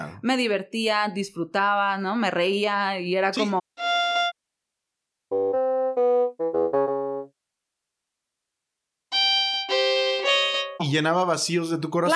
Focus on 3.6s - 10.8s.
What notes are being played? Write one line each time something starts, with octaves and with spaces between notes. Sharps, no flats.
F5
G2
C4
B3
E3
E2
C#3
C#3
G5
G4 C5
C#5 D#5